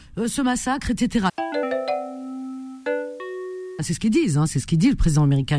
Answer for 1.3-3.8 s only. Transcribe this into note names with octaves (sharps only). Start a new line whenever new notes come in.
E4 E5 G5
D4 B4 D5
C4
C5 E5
D5 F#5
D4 B4 D5
F#4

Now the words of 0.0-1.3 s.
euh, ce massacre, etc.